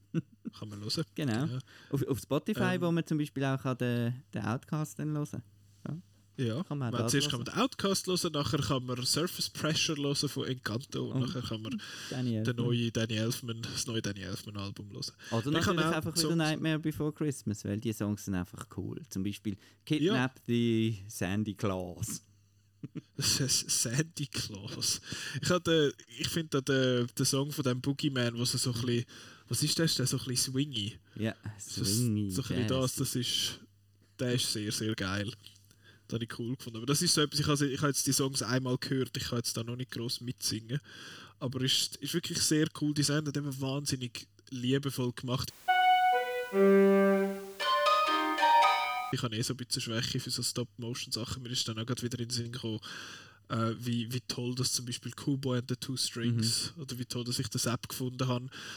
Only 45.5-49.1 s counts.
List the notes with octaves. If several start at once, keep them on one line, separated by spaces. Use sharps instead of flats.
F#5
B4
G3
D5 C6 F#6
D#5 D#6
D#4 F4 G4
D5 G5 G#5 A#5
F#5 G5 B5 D#6